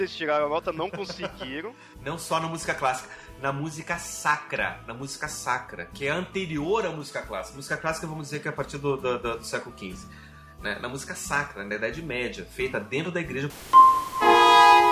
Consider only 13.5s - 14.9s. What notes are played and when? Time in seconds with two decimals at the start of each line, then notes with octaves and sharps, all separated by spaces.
13.73 C6
14.22 F4 G#4 A#4 A5 B5